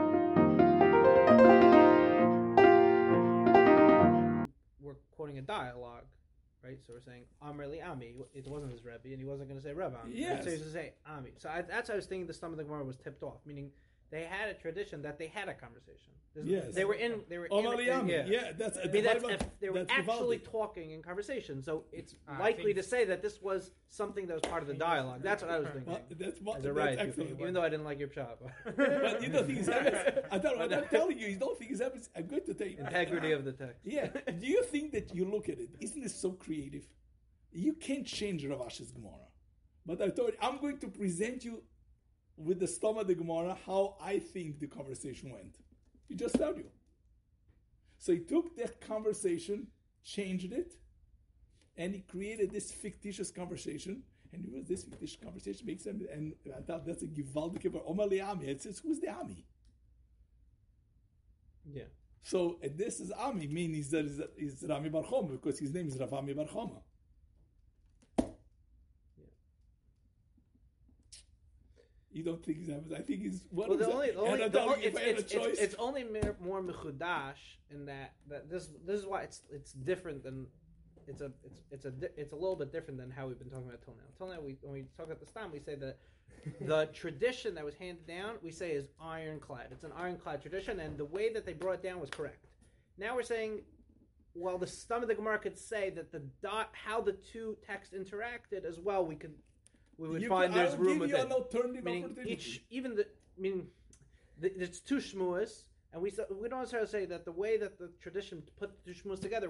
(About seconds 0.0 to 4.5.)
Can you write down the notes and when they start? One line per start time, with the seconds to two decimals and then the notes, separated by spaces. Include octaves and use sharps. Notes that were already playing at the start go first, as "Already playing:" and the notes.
Already playing: G2 F3 A#3 D#4 F4
0.13 F4
0.36 F2 D#3 G3 A#3 D#4
0.59 F4
0.81 G4
0.93 A#4
1.04 C5
1.16 C5
1.27 A#2 D#5
1.30 A#3
1.38 C5
1.44 F4
1.49 G4
1.61 F4
1.72 D#4
2.18 A#2 F3 A#3
2.57 G4
2.64 F4
3.09 A#2 F3 A#3
3.46 F4
3.54 G4
3.66 D#4
3.77 D#4
3.89 D#4
4.00 G2 D#3 A#3 F4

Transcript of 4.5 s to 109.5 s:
we're quoting a dialogue, right? So we're saying Amrli Ami. It wasn't his Rebbe, and he wasn't going to say Rev Ami. right? Yes. So he was going to say Ami. So I, that's how I was thinking the stomach of the Gemara was tipped off, meaning they had a tradition that they had a conversation. There's- Yes. They were in. They were Omar in. Yami. yeah. Yeah, that's I mean, that's, that's- if they were that's actually Vivaldi. talking in conversation, so it's I likely to say that this was something that was part of the dialogue. That's what I was thinking. Well, that's what that's right, excellent. even though I didn't like your shop. but you don't think it's evidence. I don't know what I'm uh, telling you. You don't think it's evidence. I'm going to tell you. Integrity of the text. Yeah. Do you think that you look at it? Isn't it so creative? You can't change Ravash's Gemara. But I thought I'm going to present you with the stomach of the Gemara how I think the conversation went. He just told you. So he took that conversation, changed it, and he created this fictitious conversation. And it was this fictitious conversation makes sense. And I thought that's a givaldik Omar Ami. It says, who's the Ami? Yeah. So this is Ami, meaning that is Rami Bar Choma because his name is Ravami Bar Choma. You don't think it's happens? I think it's what Well, the only, only, the only if it's, I had a it's, it's, choice, it's only more mechudash in that that this this is why it's it's different than it's a it's it's a it's a little bit different than how we've been talking about till now. Till now, we when we talk about the stam, we say that the tradition that was handed down, we say is ironclad. It's an ironclad tradition, and the way that they brought it down was correct. Now we're saying, well, the stam of the Gemara could say that the dot how the two texts interacted as well. We could we would you find can- there's I'll room give you an alternative meaning opportunity. each even the I mean the, it's two shmuas and we we don't necessarily say that the way that the tradition put the two shmuas together